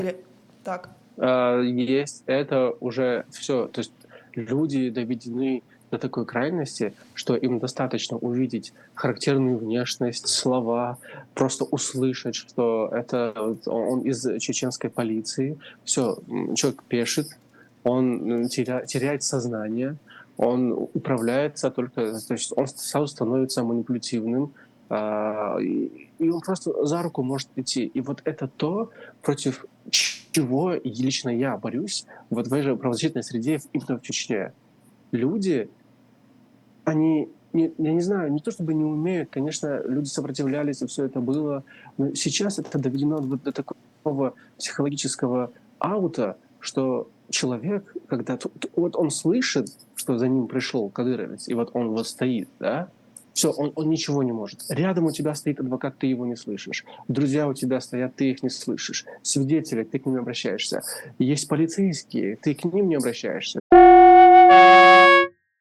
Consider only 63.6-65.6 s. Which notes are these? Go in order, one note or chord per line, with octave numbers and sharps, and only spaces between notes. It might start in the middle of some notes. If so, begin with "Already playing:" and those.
F4 F#5
C#5